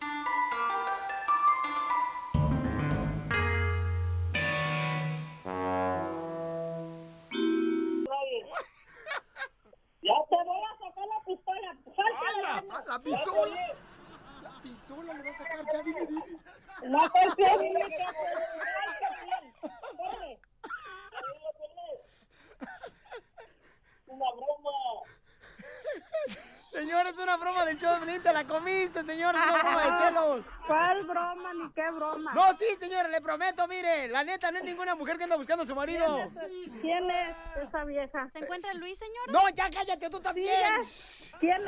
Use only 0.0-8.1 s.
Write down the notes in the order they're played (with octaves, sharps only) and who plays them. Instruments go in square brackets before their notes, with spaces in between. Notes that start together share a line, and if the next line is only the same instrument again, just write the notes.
[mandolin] D4
B5
A#3
G4
G5
A5
D6
C6
D4
D6
B5
[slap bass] D2
C4
G#2
D3
G#1
[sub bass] F2 [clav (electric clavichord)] A#3 G#4
[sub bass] D#3 [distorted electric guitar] B3 C#5 [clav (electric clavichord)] D5
[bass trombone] F#2
E3
[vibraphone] A#3 C4 E4 F#4 G4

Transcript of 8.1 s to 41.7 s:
nadie. Ya te voy a sacar la pistola. Suéltala. ¡Hala! ¡La pistola! La pistola le va a sacar, ya dime, dime. No te pierdas. Corre. Una broma. Señor, es una broma del show de Pelín, te la comiste, señor, es una broma de celos. ¿Cuál broma ni qué broma? No, sí, señora, le prometo, mire, la neta, no es ninguna mujer que anda buscando a su marido. ¿Quién es, esa vieja? ¿Se encuentra Luis, señora? No, ya cállate, tú también. ¿Quién